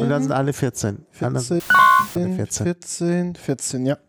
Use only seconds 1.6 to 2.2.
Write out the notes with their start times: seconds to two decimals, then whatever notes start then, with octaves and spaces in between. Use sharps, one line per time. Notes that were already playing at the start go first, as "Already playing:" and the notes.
1.70 F#6
1.75 C#6
1.79 C6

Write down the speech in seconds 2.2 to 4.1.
alle 14, 14. 14, 14, ja.